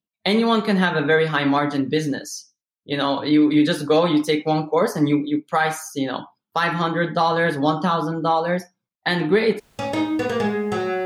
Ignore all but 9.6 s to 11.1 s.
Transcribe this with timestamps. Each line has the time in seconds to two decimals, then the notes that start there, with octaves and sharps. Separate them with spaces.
9.79 C#4
9.93 D#4
10.19 B3
10.29 A#3
10.40 G#3
10.72 F#3